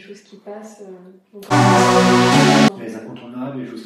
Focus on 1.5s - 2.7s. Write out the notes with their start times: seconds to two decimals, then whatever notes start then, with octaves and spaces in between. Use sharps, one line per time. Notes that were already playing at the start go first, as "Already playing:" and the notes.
Already playing: B2 G3 D4 F#4
1.74 B2 F#3 B3 F#4
2.31 D3 A3 C#4 F#4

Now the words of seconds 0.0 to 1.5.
choses qui passent. Euh,